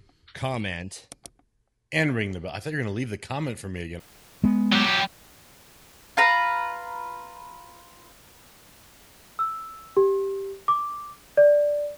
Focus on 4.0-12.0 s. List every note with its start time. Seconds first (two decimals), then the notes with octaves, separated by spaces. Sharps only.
4.44 G#3 B3
4.72 F#3 G4
6.17 F4 B4 A#5
9.39 E6
9.97 G4
10.68 D6
11.37 D5